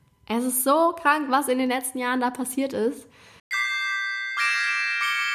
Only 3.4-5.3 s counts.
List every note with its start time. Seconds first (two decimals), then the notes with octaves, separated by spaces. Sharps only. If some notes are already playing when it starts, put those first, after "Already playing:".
3.51 D6 G6 B6 C7
4.37 D6 F6 G#6 A#6 D7 E7
5.01 D6 C#7 G7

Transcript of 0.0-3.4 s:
Es ist so krank, was in den letzten Jahren da passiert ist,